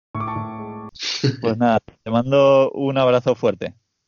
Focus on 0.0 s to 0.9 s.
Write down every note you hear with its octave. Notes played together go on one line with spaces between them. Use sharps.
A2 C#6
D6
A5 C#6
A2
G#3